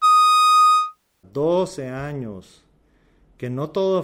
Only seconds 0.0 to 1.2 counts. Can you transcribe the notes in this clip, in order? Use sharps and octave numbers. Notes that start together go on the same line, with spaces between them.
D#6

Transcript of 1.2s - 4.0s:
12 años, que no todo